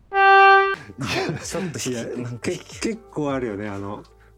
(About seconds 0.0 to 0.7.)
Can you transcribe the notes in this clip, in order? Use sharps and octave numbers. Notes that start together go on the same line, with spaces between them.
G4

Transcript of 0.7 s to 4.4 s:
ちょっといやひなんかけ結構あるよねあの